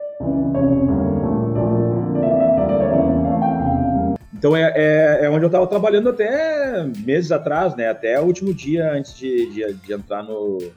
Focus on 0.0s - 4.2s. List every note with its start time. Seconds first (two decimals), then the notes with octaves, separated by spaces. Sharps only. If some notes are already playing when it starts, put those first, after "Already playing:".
Already playing: D5
0.20 C#2 C#3 E3
0.55 F1 F2 C#3 C#5
0.88 D2 D3 G3 A#3
1.21 A#1 A#2 A3
1.55 A#1 A#2 F3 A3 D5
1.90 F2 D3 F3 A#3
2.15 D5
2.23 F2 E3 A#3 E5
2.40 E5
2.57 D2 D3 G3 A#3 D5
2.69 D5
2.80 C#5
2.90 E2 C#3 E3 A#3 E5
3.25 F2 E3 A3 F5
3.35 F5
3.42 G5
3.59 F1 E2 C#3 F5
3.93 C#3 G3 A#3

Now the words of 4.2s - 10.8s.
Então, é, é, é onde eu estava trabalhando até meses atrás, né? Até o último dia antes de, de, de entrar no,